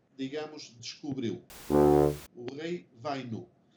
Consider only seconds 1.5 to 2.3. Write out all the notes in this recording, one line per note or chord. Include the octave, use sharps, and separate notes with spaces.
D2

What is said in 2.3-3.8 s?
O rei vai nu.